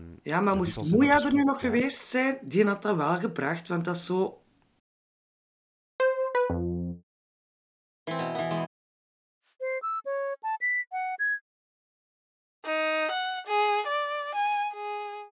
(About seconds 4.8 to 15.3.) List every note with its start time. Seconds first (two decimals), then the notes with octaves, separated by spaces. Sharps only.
6.00 C5
6.35 B4
6.50 F2
8.07 E3 C4
8.19 B2
8.35 E3 B3
8.51 E2 G#3
9.61 C5
9.82 E6
10.05 C#5
10.43 A5
10.61 B6
10.92 F#5
11.19 G#6
12.65 D#4
13.11 F#5
13.47 G#4
13.87 D5
14.35 G#5
14.73 G#4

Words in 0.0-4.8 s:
Ja, maar moest Moeja hebben er nu nog ja. geweest zijn, die had dat wel gebracht, want dat is zo...